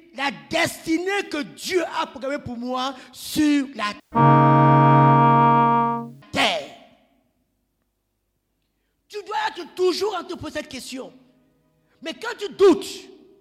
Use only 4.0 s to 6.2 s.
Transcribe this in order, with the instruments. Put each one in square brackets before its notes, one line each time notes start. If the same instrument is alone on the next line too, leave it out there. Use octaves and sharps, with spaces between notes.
[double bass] C#3 D#4 [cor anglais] A#3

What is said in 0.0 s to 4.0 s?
la destinée que Dieu a programmée pour moi sur la